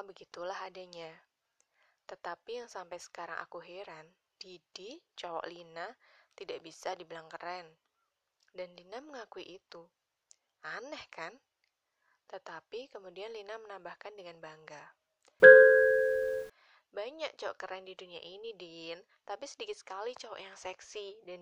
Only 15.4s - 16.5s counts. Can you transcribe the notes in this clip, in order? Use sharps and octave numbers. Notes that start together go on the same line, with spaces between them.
A4 C5 G6 G#6